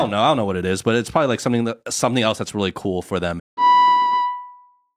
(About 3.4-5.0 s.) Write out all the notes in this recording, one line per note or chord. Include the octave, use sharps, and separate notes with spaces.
B5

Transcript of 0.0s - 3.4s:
don't know. I don't know what it is, but it's probably like something that something else that's really cool for them.